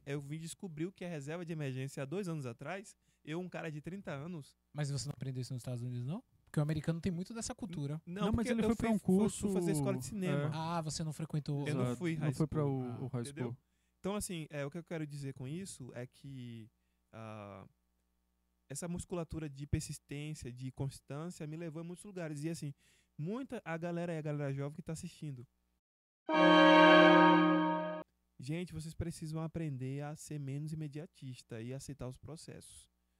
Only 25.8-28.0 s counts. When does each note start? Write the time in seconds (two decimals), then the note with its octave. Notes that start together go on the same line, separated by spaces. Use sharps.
26.31 F3 D#4 C#5 G5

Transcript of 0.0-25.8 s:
Eu vim descobrir o que é reserva de emergência há dois anos atrás. Eu, um cara de 30 anos. Mas você não aprendeu isso nos Estados Unidos, não? Porque o americano tem muito dessa cultura. Não, Não, mas ele foi pra fui- um curso, Fui fazer escola de cinema. é. Ah, você não frequentou. Eu não Exato. fui high Não foi para school. o, Ah, o high entendeu? school. Então, assim, é, o que eu quero dizer com isso é que ah, essa musculatura de persistência, de constância, me levou a muitos lugares. E, assim, muita a galera a galera jovem que está assistindo.